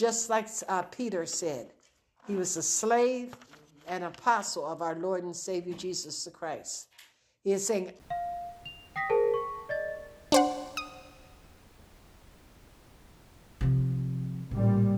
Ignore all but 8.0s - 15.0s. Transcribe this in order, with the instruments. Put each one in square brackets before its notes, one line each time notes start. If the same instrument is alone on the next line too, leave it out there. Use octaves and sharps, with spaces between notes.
[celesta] F5
F7
G5 D#6 A#6 B6
G#4 A#4 C5 A5
C#6
D5 D#5 A6
[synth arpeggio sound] D4 C5 F#5
D#6
[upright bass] C3 F3
[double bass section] A1 A#2 G3 [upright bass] C#3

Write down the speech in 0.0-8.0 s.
just like uh, Peter said, he was a slave and apostle of our Lord and Savior Jesus the Christ. He is saying,